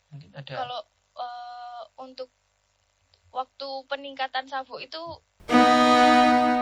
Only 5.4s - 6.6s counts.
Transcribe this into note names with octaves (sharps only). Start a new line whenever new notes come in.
B3 D#4